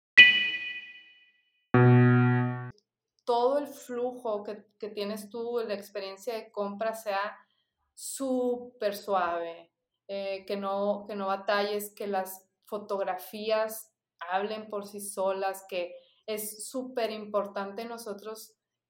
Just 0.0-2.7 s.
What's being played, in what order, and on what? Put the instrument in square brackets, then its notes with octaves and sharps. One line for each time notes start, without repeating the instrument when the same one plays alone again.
[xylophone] B6 D#7 F#7
[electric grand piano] B2